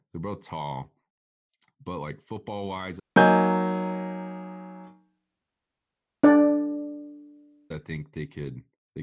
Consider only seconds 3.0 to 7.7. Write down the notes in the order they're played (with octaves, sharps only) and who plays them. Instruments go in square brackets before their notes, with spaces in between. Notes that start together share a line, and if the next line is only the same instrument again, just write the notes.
[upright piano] F#3 A#3 D#4 G#5 G6
[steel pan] D4 D5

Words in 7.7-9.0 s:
I think they could they